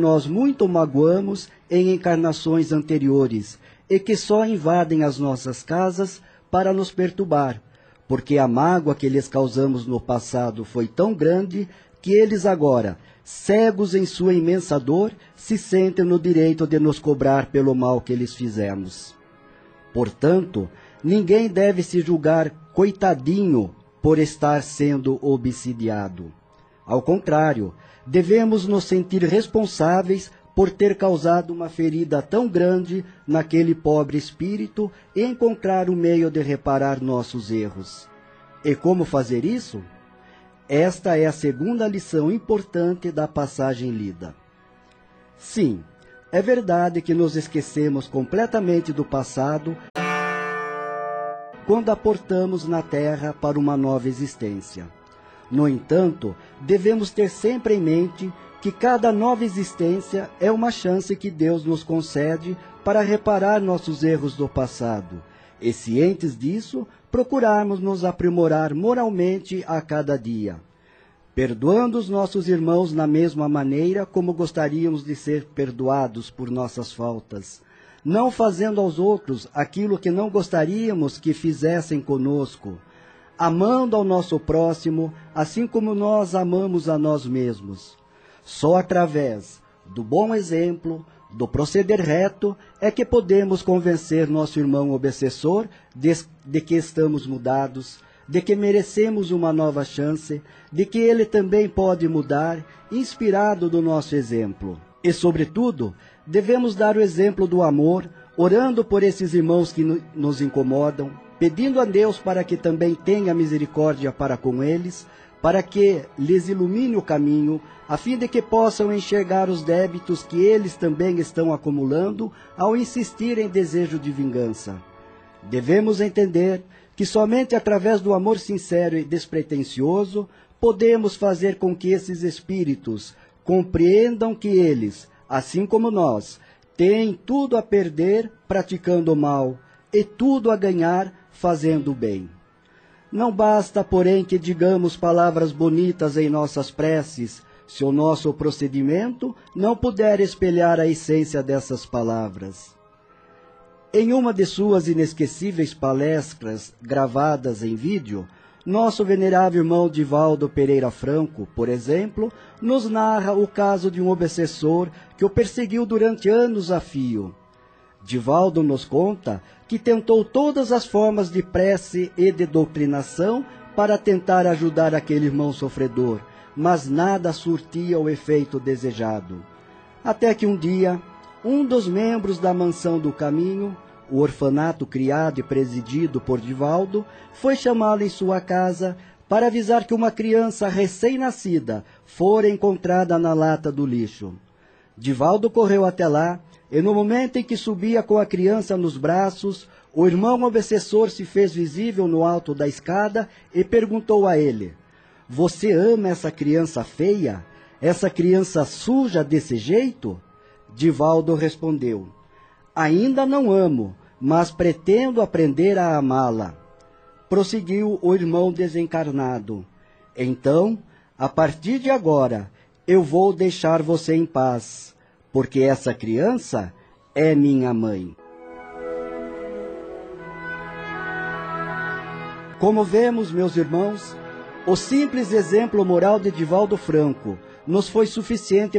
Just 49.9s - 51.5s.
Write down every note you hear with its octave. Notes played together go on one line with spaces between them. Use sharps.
D3 F3